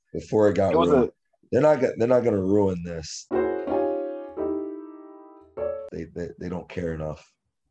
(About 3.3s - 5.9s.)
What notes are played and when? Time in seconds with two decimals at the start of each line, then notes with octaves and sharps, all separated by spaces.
3.31 C#4 E4 F#4 G#4 A#4 C5
3.67 C#4 D#4 F4 G4 G#5
4.37 D#4 E4 G4 A4
5.57 A4 C#5 D5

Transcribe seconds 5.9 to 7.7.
They they, they don't care enough.